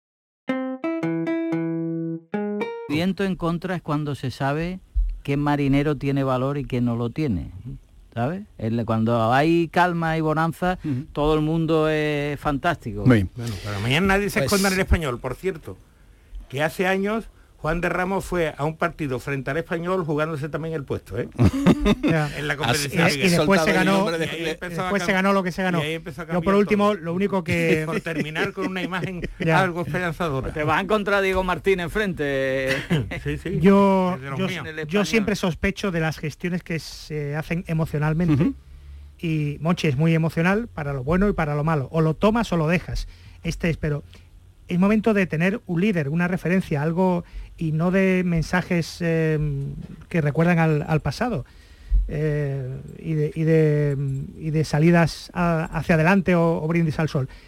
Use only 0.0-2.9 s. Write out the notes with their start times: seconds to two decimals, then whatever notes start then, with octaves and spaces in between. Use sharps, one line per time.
0.49 C4
0.84 E4
1.03 E3
1.27 E4
1.52 E3
2.34 G#3
2.61 A#4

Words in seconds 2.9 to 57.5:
viento en contra es cuando se sabe qué marinero tiene valor y qué no lo tiene. ¿Sabes? El- Cuando hay calma y bonanza, todo el mundo es fantástico. Muy bien. Bueno, pero mañana nadie se Pues- esconda en el español, por cierto. Que hace años Juan de Ramos fue a un partido frente al español jugándose también el puesto, ¿eh? en la competición. y, y después se ganó, y después se ganó lo que se ganó. y Yo por último, todo. lo único que Por terminar con una imagen algo esperanzadora. Te vas a encontrar a Diego Martín enfrente. sí, sí. yo, yo, siempre sospecho de las gestiones que se hacen emocionalmente y Monchi es muy emocional para lo bueno y para lo malo. O lo tomas o lo dejas. Este es, pero es momento de tener un líder, una referencia, algo y no de mensajes eh, que recuerdan al, pasado. eh, y, de, salidas hacia adelante o, o brindis al sol.